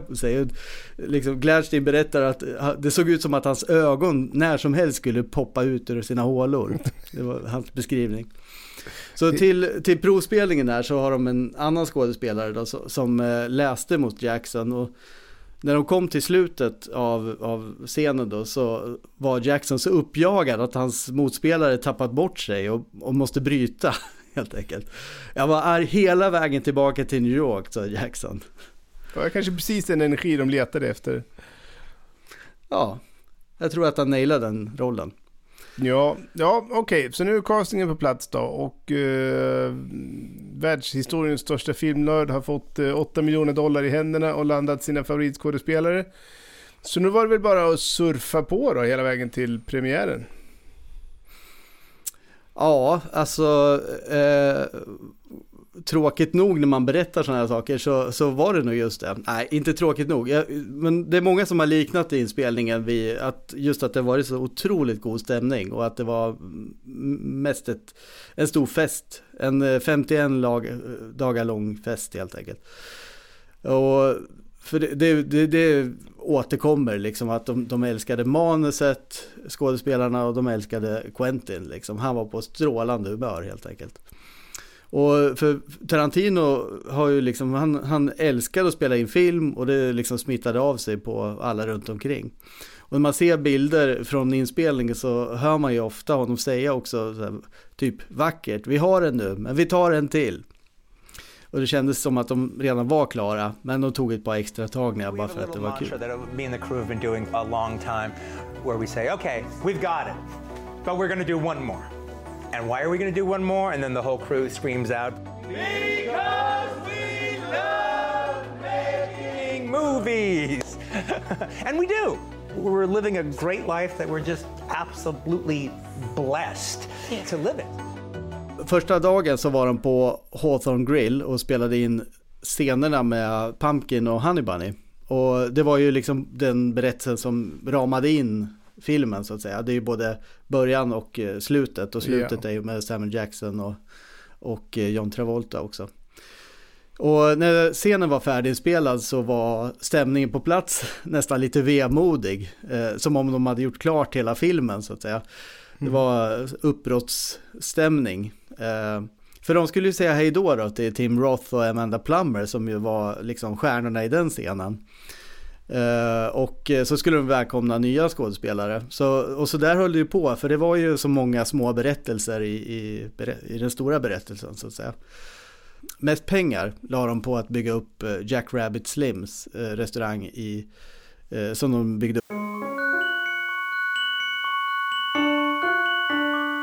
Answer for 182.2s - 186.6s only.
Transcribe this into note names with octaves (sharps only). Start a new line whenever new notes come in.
G#3 C#7
C#6
C#4
F#6
F4
F#7
C#7
C#6
F#6
F#7
C#7
C#6
F#6
F#7
D4 C#7
C#6
F4 F#6
F#7
D4 B6
D6